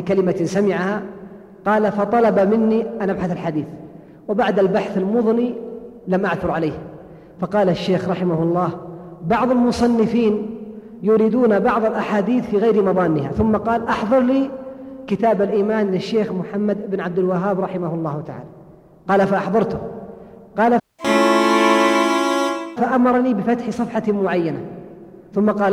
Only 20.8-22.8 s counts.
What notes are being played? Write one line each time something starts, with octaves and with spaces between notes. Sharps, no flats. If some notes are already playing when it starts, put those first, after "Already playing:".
A3 C#4 E4 F4 C#5 C6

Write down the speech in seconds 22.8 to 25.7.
فأمرني بفتح صفحة معينة. ثم قال